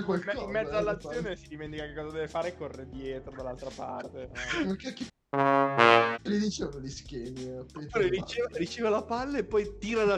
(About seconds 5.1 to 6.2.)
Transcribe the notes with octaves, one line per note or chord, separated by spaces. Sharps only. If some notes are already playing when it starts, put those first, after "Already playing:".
C#3
A#2